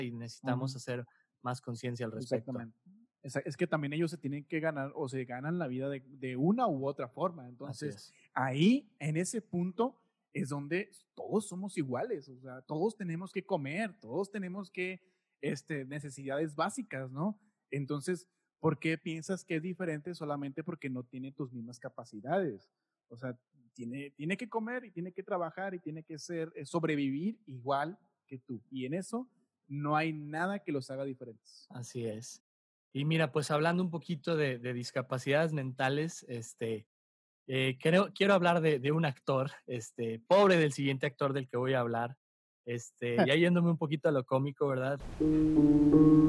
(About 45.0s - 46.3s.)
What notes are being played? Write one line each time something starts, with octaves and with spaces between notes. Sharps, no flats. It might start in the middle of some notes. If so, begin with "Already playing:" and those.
D#3
D3
D#3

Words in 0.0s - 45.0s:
Y necesitamos hacer más conciencia al respecto. Exactamente es, que también ellos se tienen que ganar o se ganan la vida de, una u otra forma. Entonces, ahí, en ese punto, es donde todos somos iguales, o sea, todos tenemos que comer, todos tenemos que, este, necesidades básicas, ¿no? Entonces, ¿por qué piensas que es diferente solamente porque no tiene tus mismas capacidades? O sea, tiene, tiene que comer y tiene que trabajar y tiene que ser, eh, sobrevivir igual que tú. Y en eso no hay nada que los haga diferentes. Así es. Y mira, pues hablando un poquito de, discapacidades mentales, este, eh, quiero, quiero hablar de, un actor, este, pobre del siguiente actor del que voy a hablar, este, ya yéndome un poquito a lo cómico, ¿verdad?